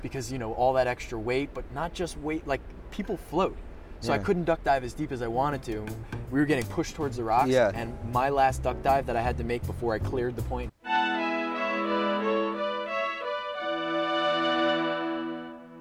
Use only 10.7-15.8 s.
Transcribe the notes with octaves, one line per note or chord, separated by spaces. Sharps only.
G#3 B3 E4 F#5 A5
E5 G#5
C#5 E5
B4 D5
A4 C#5
B4 D5
C#5 E5
B4 D5
E3 B3 E4 D5 F#5